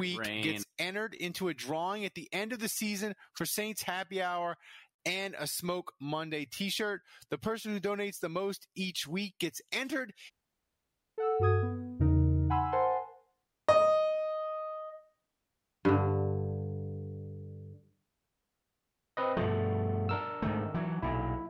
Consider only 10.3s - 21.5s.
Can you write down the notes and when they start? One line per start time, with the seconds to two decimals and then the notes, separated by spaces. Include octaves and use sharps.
11.18 A4 F#5 E6
11.39 G2 F#4 A4 D#6 G#6
11.62 B3
11.99 E2 C#3 D#4 A#4
12.50 F#5 G#5 B5 C6 E6
12.72 A#4 C5 F#5 G#5 A5 C6
13.69 D#5
15.85 G2 D3
19.17 C4 B4 D#5
19.37 G2 B2 F3 A3
20.09 D4 A#4 E6
20.42 G#2 D#3 A3
20.74 E3 F#3
21.02 B1 A#2 E4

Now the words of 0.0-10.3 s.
week rain. gets entered into a drawing at the end of the season for Saints Happy Hour and a Smoke Monday t-shirt. The person who donates the most each week gets entered